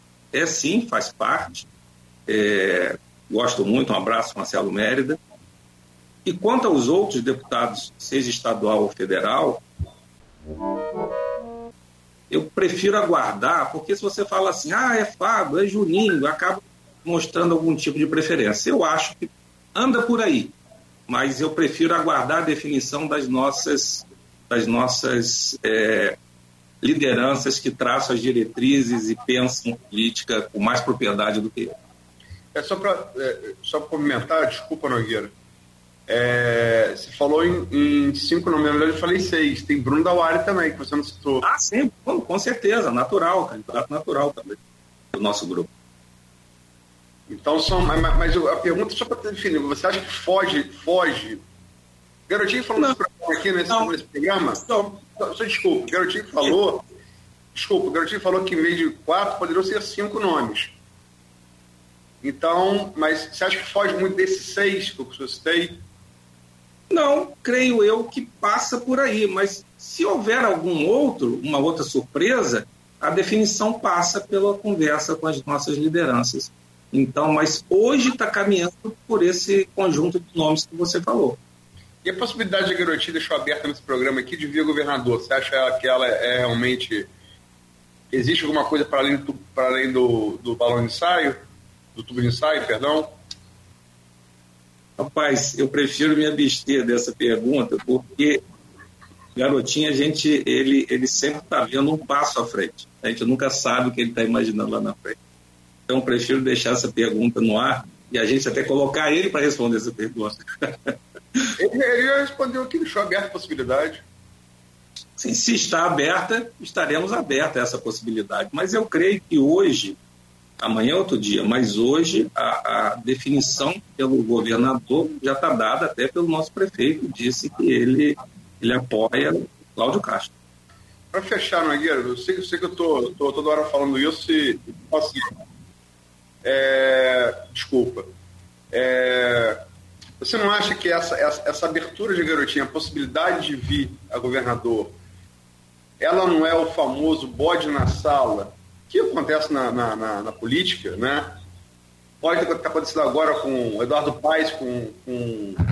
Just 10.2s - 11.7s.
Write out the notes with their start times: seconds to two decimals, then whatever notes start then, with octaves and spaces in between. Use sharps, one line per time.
10.40 D#2
10.58 G3 D4 E4
10.74 A#4 D#5
10.93 E3 F#3 G#3 F#4 A4
11.09 B4 C#5 D#5
11.38 A#3